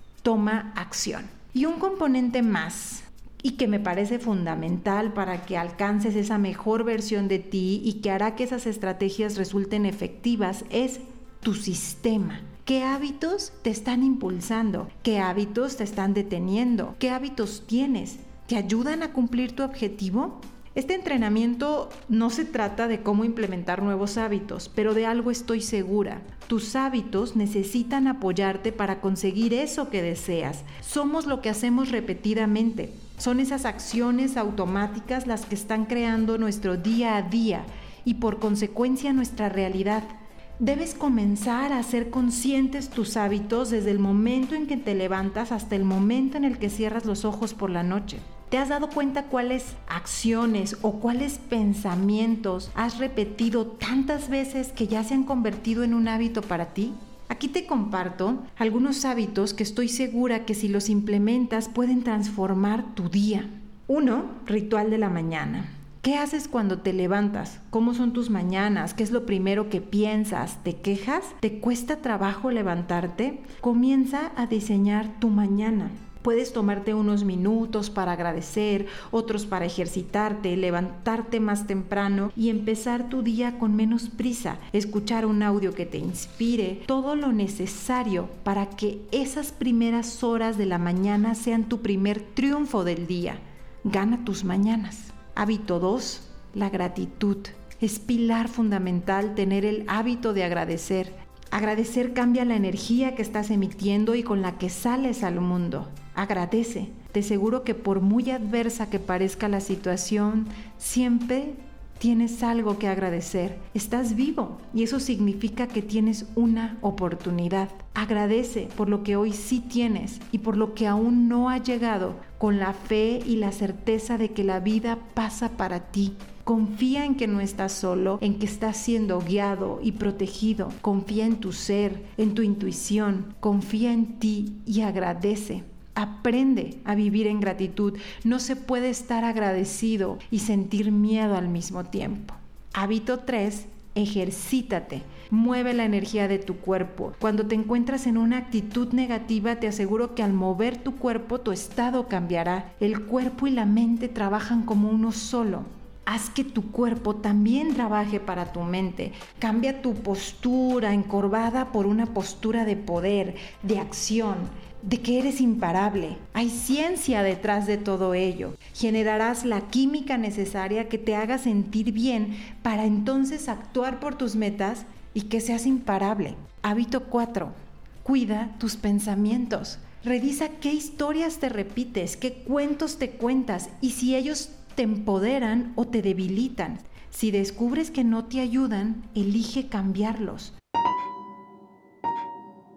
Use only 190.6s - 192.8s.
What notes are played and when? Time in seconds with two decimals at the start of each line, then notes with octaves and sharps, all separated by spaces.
190.75 A#5
190.85 B5
192.04 A#5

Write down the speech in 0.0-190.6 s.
toma acción. Y un componente más y que me parece fundamental para que alcances esa mejor versión de ti y que hará que esas estrategias resulten efectivas es tu sistema. ¿Qué hábitos te están impulsando? ¿Qué hábitos te están deteniendo? ¿Qué hábitos tienes? ¿Te ayudan a cumplir tu objetivo? Este entrenamiento no se trata de cómo implementar nuevos hábitos, pero de algo estoy segura. Tus hábitos necesitan apoyarte para conseguir eso que deseas. Somos lo que hacemos repetidamente. Son esas acciones automáticas las que están creando nuestro día a día y por consecuencia nuestra realidad. Debes comenzar a hacer conscientes tus hábitos desde el momento en que te levantas hasta el momento en el que cierras los ojos por la noche. ¿Te has dado cuenta cuáles acciones o cuáles pensamientos has repetido tantas veces que ya se han convertido en un hábito para ti? Aquí te comparto algunos hábitos que estoy segura que si los implementas pueden transformar tu día. 1. Ritual de la mañana. ¿Qué haces cuando te levantas? ¿Cómo son tus mañanas? ¿Qué es lo primero que piensas? ¿Te quejas? ¿Te cuesta trabajo levantarte? Comienza a diseñar tu mañana. Puedes tomarte unos minutos para agradecer, otros para ejercitarte, levantarte más temprano y empezar tu día con menos prisa, escuchar un audio que te inspire, todo lo necesario para que esas primeras horas de la mañana sean tu primer triunfo del día. Gana tus mañanas. Hábito 2. La gratitud. Es pilar fundamental tener el hábito de agradecer. Agradecer cambia la energía que estás emitiendo y con la que sales al mundo. Agradece. Te aseguro que por muy adversa que parezca la situación, siempre tienes algo que agradecer. Estás vivo y eso significa que tienes una oportunidad. Agradece por lo que hoy sí tienes y por lo que aún no ha llegado, con la fe y la certeza de que la vida pasa para ti. Confía en que no estás solo, en que estás siendo guiado y protegido. Confía en tu ser, en tu intuición. Confía en ti y agradece. Aprende a vivir en gratitud. No se puede estar agradecido y sentir miedo al mismo tiempo. Hábito 3. Ejercítate. Mueve la energía de tu cuerpo. Cuando te encuentras en una actitud negativa, te aseguro que al mover tu cuerpo, tu estado cambiará. El cuerpo y la mente trabajan como uno solo. Haz que tu cuerpo también trabaje para tu mente. Cambia tu postura encorvada por una postura de poder, de acción de que eres imparable. Hay ciencia detrás de todo ello. Generarás la química necesaria que te haga sentir bien para entonces actuar por tus metas y que seas imparable. Hábito 4. Cuida tus pensamientos. Revisa qué historias te repites, qué cuentos te cuentas y si ellos te empoderan o te debilitan. Si descubres que no te ayudan, elige cambiarlos.